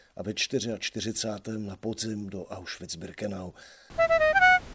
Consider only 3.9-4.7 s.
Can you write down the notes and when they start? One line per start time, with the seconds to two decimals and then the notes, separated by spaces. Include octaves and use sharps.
3.98 E5
4.09 E5
4.19 D#5
4.34 G5
4.40 F#5